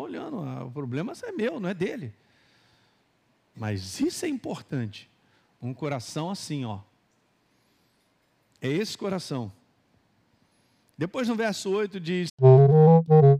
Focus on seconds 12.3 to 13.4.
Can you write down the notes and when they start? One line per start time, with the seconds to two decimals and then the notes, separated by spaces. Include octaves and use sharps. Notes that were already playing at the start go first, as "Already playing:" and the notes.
12.41 C3
12.57 C#3
12.67 C#3
12.72 D#3
12.87 E3
13.10 D#3
13.22 C#3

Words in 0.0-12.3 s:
olhando. Ah, o problema é meu, não é dele. Mas isso é importante. Um coração assim, ó, é esse coração. Depois no verso 8 diz: